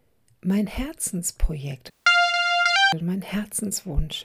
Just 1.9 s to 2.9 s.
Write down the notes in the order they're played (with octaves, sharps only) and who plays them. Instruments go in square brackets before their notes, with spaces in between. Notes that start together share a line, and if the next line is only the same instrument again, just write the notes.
[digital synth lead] F5
F5
F5
G5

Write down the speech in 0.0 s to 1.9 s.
mein Herzensprojekt